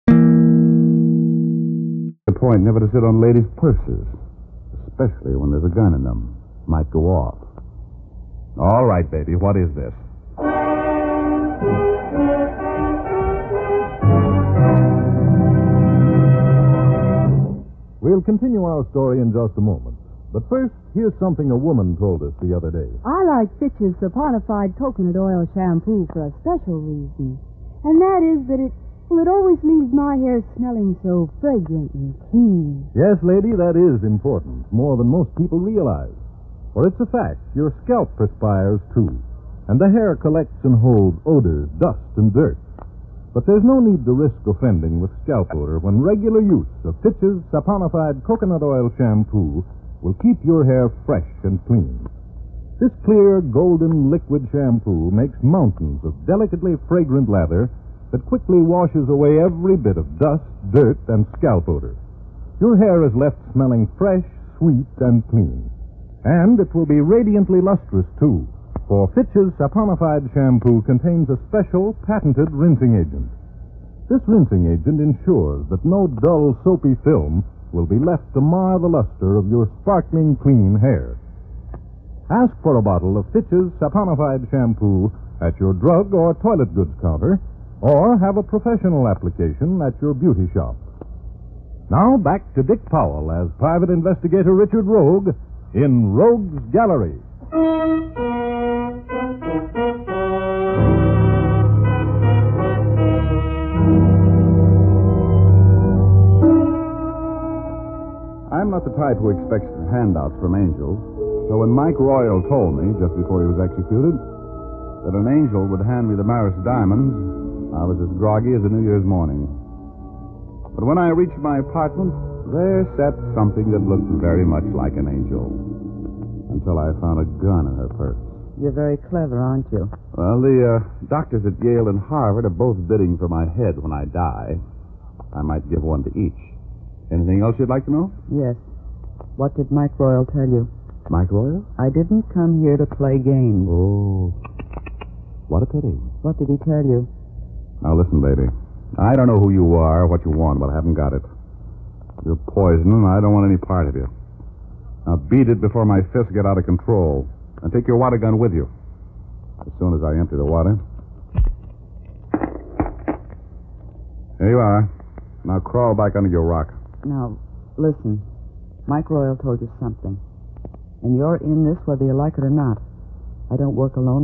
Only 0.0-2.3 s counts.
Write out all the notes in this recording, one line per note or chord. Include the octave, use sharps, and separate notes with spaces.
E3 A#3